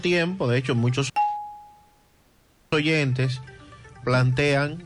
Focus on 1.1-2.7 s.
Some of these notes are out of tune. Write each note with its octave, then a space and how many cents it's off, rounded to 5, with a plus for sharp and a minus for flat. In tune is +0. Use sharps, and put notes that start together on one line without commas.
G#5 +5